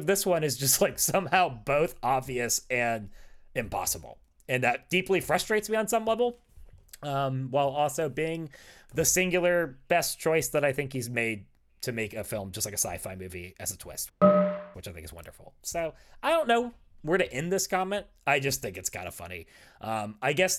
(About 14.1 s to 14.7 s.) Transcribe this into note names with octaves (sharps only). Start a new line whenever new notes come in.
F#3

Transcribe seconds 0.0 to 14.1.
of this one is just like somehow both obvious and impossible. And that deeply frustrates me on some level um, while also being the singular best choice that I think he's made to make a film just like a sci-fi movie as a twist,